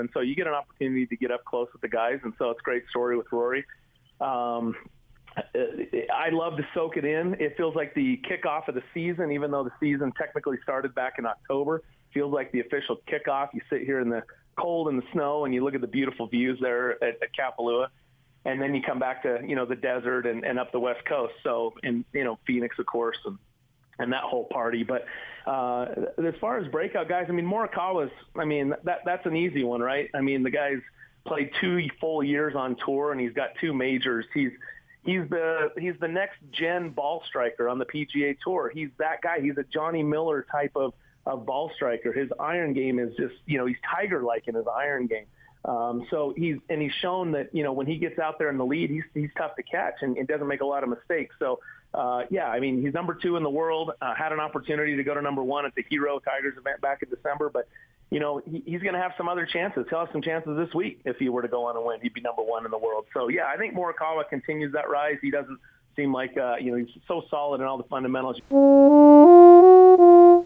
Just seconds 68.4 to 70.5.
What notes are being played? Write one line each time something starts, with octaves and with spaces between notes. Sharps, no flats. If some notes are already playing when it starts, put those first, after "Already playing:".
C#4
D4
F4
F#4
F4